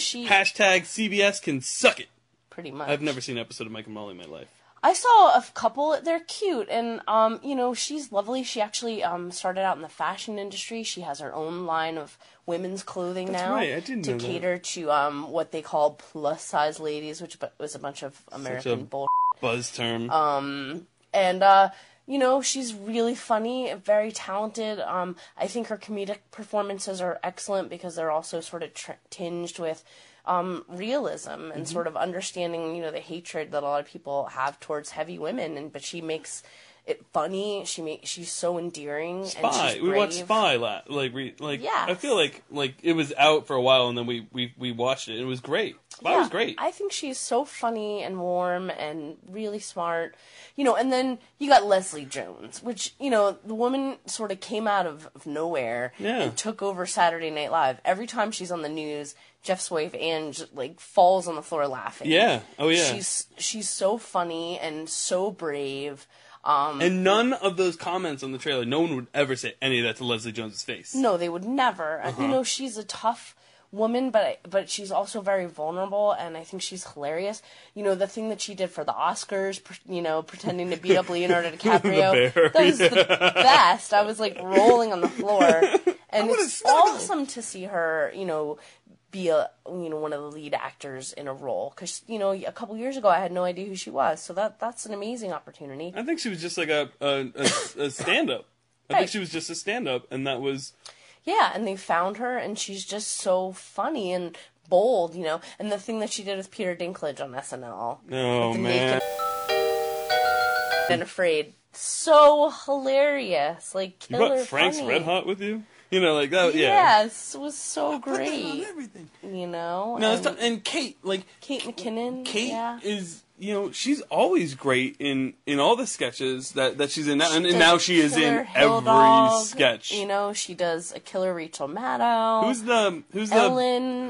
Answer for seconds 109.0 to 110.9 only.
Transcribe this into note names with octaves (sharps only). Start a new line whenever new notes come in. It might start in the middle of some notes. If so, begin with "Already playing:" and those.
Already playing: B4 D5 G5
E6
G4 A#4 D#5 G5
B4 D#5 F#5 F#6
F6
F6
F#6
B4 E5 G5 G6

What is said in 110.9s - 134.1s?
and Afraid, so hilarious, like You killer brought Frank's funny. Red Hot with you? You know, like that. Yeah. Yes, was so Put that on great. everything. You know, No, and not, and Kate, like Kate McKinnon. Kate yeah. is, you know, she's always great in in all the sketches that that she's in, now, and, and now she is in Killer every Dog, sketch. You know, she does a killer Rachel Maddow. Who's the who's the Ellen?